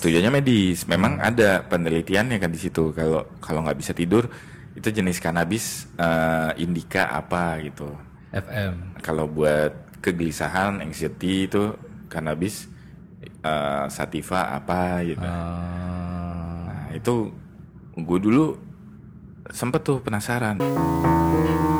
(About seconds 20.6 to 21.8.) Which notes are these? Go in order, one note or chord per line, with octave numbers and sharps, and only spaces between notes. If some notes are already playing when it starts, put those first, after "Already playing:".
Already playing: C#3 B4
E2
E2
D#3
D#3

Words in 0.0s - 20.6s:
Tujuannya medis. Memang ada penelitiannya kan di situ. Kalau kalau nggak bisa tidur itu jenis kanabis eh, indika apa gitu. FM. Kalau buat kegelisahan, anxiety itu kanabis eh, sativa apa gitu. Ah, Nah, itu gue dulu sempet tuh penasaran.